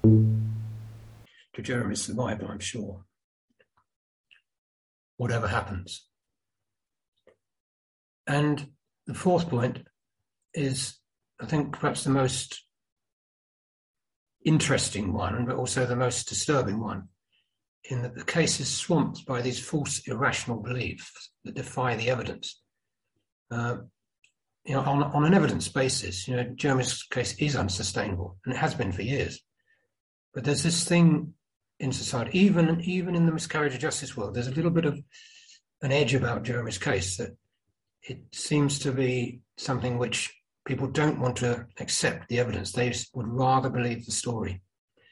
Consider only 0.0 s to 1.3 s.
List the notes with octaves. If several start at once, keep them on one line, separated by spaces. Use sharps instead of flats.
A2